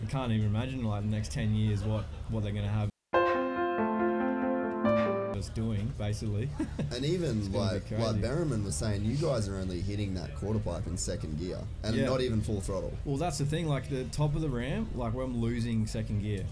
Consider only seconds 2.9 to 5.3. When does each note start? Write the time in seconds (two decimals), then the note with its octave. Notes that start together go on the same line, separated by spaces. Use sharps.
3.13 F4 C5
3.34 C4
3.56 F4
3.78 A3
3.99 F4
4.20 C4
4.42 C4
4.63 A3
4.84 A2 D5
5.06 G3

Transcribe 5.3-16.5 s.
us doing, basically. And even like like. Berriman was saying, you guys are only hitting that quarter pipe in second gear, and Yeah. not even full throttle. Well, that's the thing. Like the top of the ramp, like where I'm losing second gear.